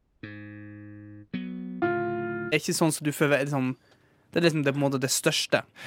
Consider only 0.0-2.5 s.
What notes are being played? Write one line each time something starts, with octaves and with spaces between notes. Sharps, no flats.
G#2
F#3 B3
D1 A2 C#3 F4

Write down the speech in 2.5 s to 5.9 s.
er ikke sånn som du forventer liksom, Det er liksom det, på en måte det største.